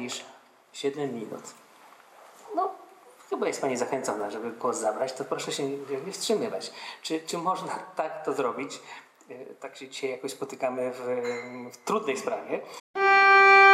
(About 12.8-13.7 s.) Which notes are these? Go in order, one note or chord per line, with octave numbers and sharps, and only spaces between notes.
G4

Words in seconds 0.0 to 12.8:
niż 7 minut. No, chyba jest Pani zachęcona, żeby głos zabrać, to proszę się nie, wstrzymywać. Czy, czy można tak to zrobić? E, Tak się dzisiaj jakoś spotykamy w, w trudnej sprawie.